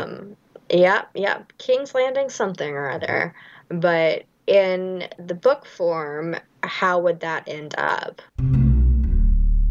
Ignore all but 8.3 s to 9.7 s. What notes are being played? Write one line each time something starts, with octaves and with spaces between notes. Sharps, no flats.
C3
B1 A3
D1